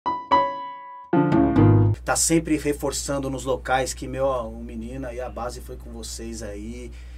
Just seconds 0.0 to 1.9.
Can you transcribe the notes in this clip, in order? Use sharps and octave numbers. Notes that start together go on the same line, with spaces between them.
B5
C#5 B5
D3 F3
C#2 A2 C#3
G#1 B2 D#3 F4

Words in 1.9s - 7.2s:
tá sempre reforçando nos locais que, meu, ó, o menino aí, a base foi com vocês aí,